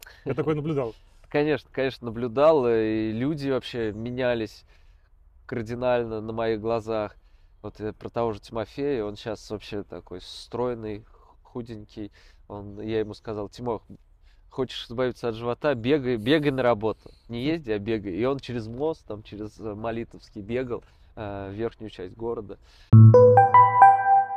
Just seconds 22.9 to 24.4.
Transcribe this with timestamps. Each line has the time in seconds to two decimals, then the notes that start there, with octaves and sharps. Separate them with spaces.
22.93 A2
23.14 B4
23.37 G5
23.54 B5
23.82 G5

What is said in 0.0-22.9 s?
Я такой наблюдал. Конечно, конечно, наблюдал, и люди вообще менялись кардинально на моих глазах. Вот про того же Тимофея, он сейчас вообще такой стройный, худенький. Он, я ему сказал, Тимох, хочешь избавиться от живота, бегай, бегай на работу. Не езди, а бегай. И он через мост, там, через э, Молитовский бегал э, верхнюю часть города.